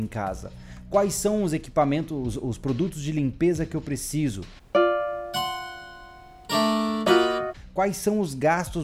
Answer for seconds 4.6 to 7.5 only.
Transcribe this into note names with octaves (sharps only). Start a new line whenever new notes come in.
F4 D5
F#5 C6
A3 D4 A#4
A#3 F4 F#4 D#5 B5